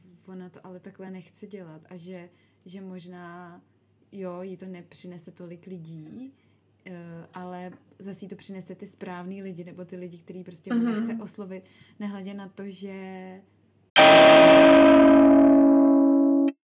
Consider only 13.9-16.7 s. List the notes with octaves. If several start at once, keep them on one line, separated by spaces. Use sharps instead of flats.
C#4 E4 D#5 E5 G5